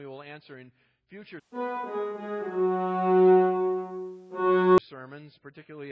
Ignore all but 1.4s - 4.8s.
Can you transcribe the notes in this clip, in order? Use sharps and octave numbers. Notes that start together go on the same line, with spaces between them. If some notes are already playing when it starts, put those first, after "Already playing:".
B3 B4
G#3 G#4
G#3 G#4
F#3 F#4
F#3 F#4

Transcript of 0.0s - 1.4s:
will answer in future